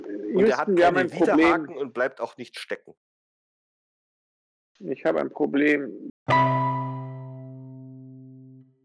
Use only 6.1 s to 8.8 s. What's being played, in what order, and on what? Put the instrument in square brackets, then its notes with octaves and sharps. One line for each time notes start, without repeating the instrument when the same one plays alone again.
[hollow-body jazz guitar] C3 D5 B5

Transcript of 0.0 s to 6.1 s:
er hat Houston, wir haben ein. Widerhaken und bleibt auch nicht stecken. Ich habe ein Problem.